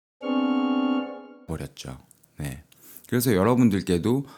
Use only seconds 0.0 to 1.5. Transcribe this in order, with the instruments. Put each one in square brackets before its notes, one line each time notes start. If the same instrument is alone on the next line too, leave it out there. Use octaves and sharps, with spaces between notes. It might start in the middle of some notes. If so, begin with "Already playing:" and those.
[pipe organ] B3 C4 D4 G#4 C#6 F6